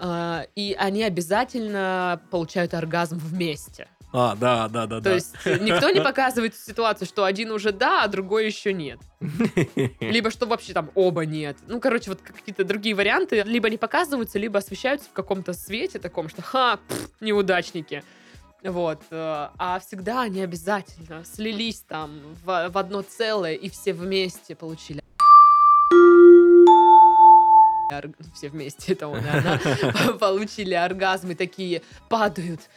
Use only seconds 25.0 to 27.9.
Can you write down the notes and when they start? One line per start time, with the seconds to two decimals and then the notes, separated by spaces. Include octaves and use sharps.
25.20 D6
25.91 F4
26.67 A5